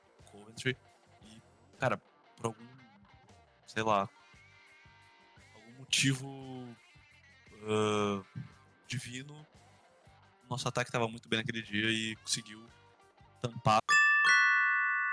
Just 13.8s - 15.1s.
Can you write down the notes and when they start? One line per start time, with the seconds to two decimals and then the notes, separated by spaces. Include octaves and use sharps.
13.89 D6 A6 E7
14.25 C#6 F#6 B6